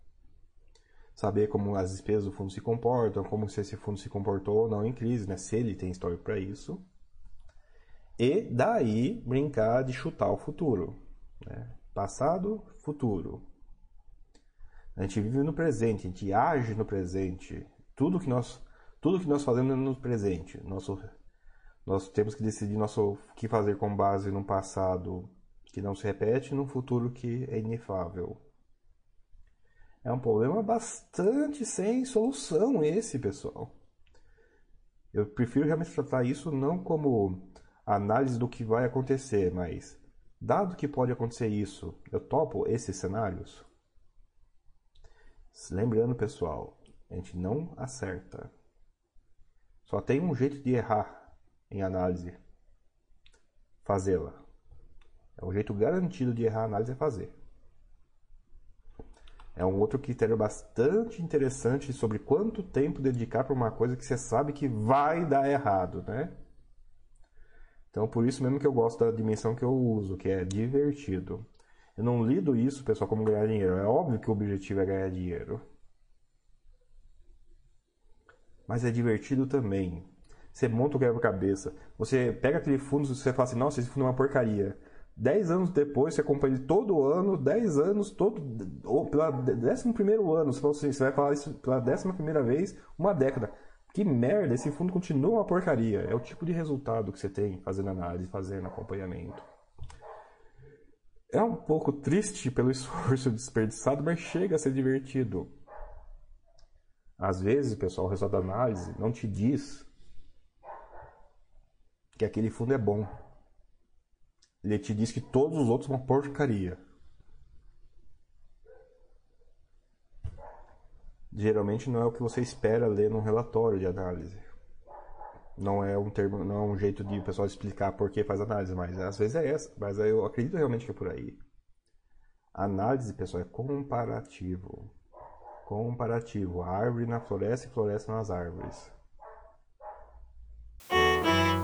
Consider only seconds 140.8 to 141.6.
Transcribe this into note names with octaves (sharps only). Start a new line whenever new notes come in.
E2 D3 F#4
F#2 E3 E4